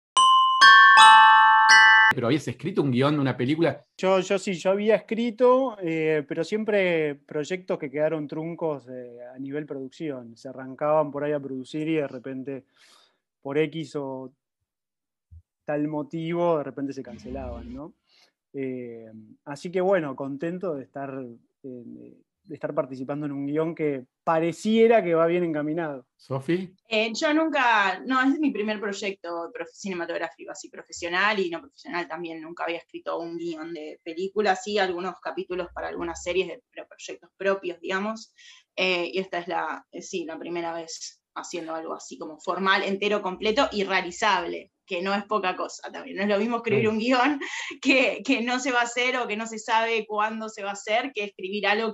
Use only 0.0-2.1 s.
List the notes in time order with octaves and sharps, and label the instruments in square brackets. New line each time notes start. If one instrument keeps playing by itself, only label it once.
[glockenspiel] C6 F#7
C#6 G6 A6
A5 D6 E6 F#7
G6 A6 B6 F#7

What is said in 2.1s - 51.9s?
pero habías escrito un guion de una película. Yo, yo sí, yo había escrito, eh, pero siempre proyectos que quedaron truncos eh, a nivel producción. Se arrancaban por ahí a producir y de repente, por X o tal motivo, de repente se cancelaban, ¿no? así que bueno, contento de estar de estar participando en un guion que pareciera que va bien encaminado. ¿Sofi? Eh, yo nunca, no, es mi primer proyecto cinematográfico, así profesional y no profesional también. Nunca había escrito un guion de película, sí, algunos capítulos para algunas series de proyectos propios, digamos. Eh, y esta es la, eh, sí, la primera vez haciendo algo así como formal, entero, completo y realizable que no es poca cosa también. No es lo mismo escribir un guion que, no se va a hacer o que no se sabe cuándo se va a hacer, que escribir algo